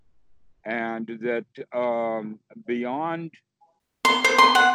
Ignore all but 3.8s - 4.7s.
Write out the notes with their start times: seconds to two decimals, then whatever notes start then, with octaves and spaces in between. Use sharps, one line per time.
4.05 C6
4.24 C5
4.38 C6
4.55 F#5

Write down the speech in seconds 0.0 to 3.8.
and that um, beyond